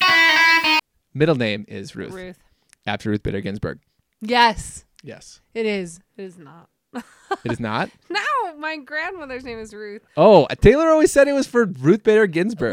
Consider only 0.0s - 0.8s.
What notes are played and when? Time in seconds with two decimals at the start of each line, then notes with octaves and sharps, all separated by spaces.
0.02 F#4
0.08 E4
0.29 D#4
0.36 E4
0.64 D#4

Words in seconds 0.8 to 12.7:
middle name is Ruth, Ruth. after Ruth Bader Ginsburg. Yes, Yes, it is. It is not. it is not. No, my grandmother's name is Ruth. Oh, Taylor always said it was for Ruth Bader Ginsburg.